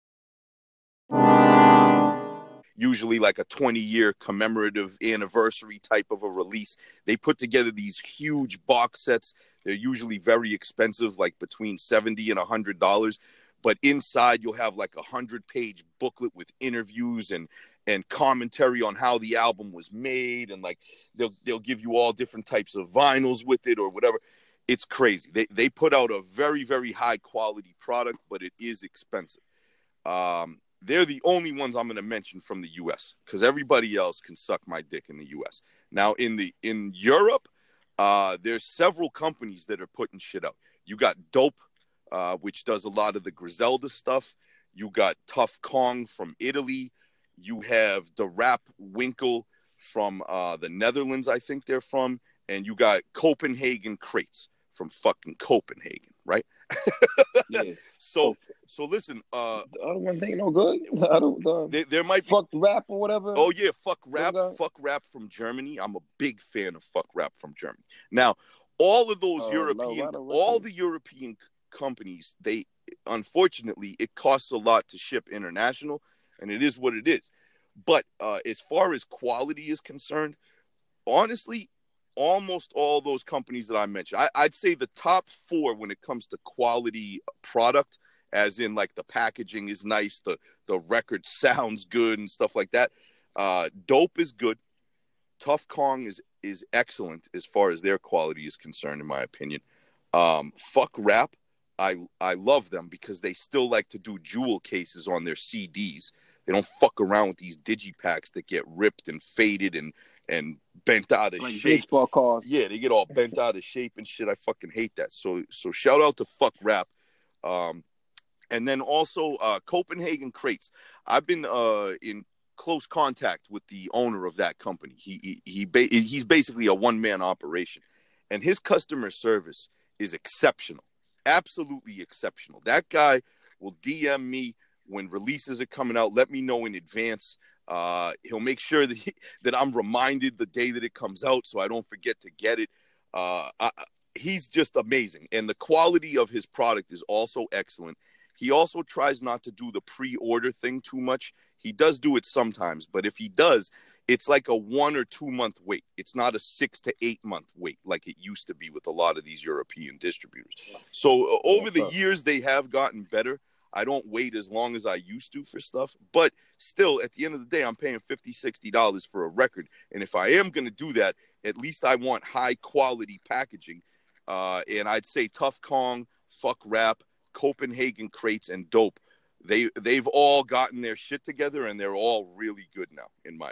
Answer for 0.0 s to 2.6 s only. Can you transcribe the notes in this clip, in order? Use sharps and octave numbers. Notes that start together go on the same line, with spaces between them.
C3 D#3 G#3 B3 D4